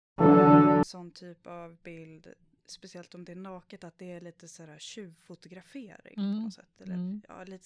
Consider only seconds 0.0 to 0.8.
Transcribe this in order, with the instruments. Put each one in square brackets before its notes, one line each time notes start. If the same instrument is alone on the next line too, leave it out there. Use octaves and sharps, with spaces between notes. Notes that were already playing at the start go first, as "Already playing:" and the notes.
[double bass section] D3 [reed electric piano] E3 F#3 [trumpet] A4